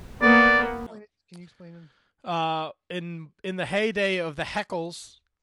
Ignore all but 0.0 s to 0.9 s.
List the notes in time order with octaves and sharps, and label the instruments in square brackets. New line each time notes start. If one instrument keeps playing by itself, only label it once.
[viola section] A#3 B3 [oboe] D5